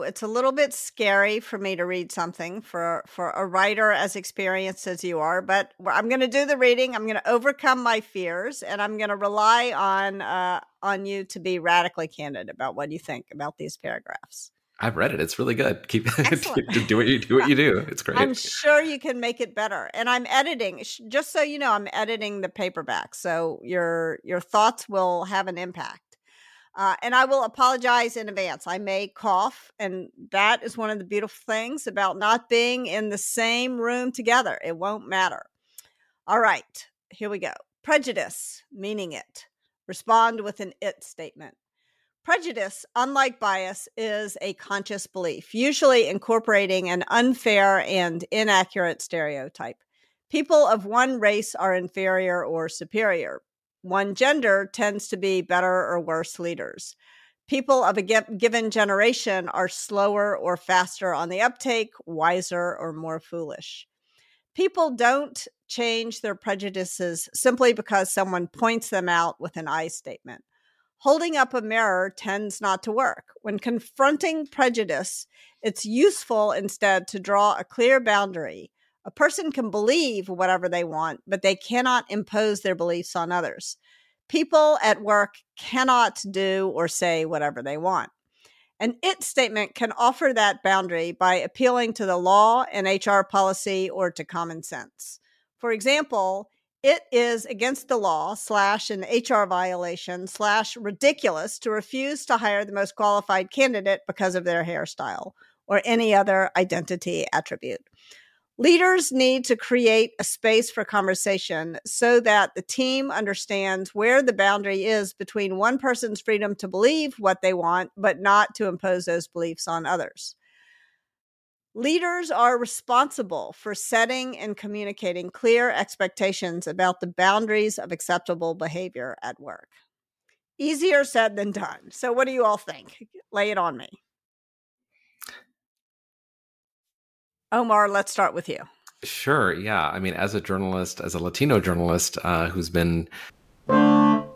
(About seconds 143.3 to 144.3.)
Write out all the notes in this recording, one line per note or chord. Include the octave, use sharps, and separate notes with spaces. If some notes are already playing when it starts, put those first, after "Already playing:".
D3 A3 C5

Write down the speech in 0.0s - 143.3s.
It's a little bit scary for me to read something for for a writer as experienced as you are, but I'm going to do the reading. I'm going to overcome my fears, and I'm going to rely on uh, on you to be radically candid about what you think about these paragraphs. I've read it. It's really good. Keep do what you do. What you do. It's great. I'm sure you can make it better. And I'm editing. Just so you know, I'm editing the paperback, so your your thoughts will have an impact. Uh, and I will apologize in advance. I may cough, and that is one of the beautiful things about not being in the same room together. It won't matter. All right, here we go. Prejudice, meaning it. Respond with an it statement. Prejudice, unlike bias, is a conscious belief, usually incorporating an unfair and inaccurate stereotype. People of one race are inferior or superior one gender tends to be better or worse leaders. People of a given generation are slower or faster on the uptake, wiser or more foolish. People don't change their prejudices simply because someone points them out with an I statement. Holding up a mirror tends not to work. When confronting prejudice, it's useful instead to draw a clear boundary a person can believe whatever they want, but they cannot impose their beliefs on others. People at work cannot do or say whatever they want. An it statement can offer that boundary by appealing to the law and HR policy or to common sense. For example, it is against the law slash an HR violation slash ridiculous to refuse to hire the most qualified candidate because of their hairstyle or any other identity attribute. Leaders need to create a space for conversation so that the team understands where the boundary is between one person's freedom to believe what they want, but not to impose those beliefs on others. Leaders are responsible for setting and communicating clear expectations about the boundaries of acceptable behavior at work. Easier said than done. So, what do you all think? Lay it on me. Omar, let's start with you. Sure. Yeah. I mean, as a journalist, as a Latino journalist uh, who's been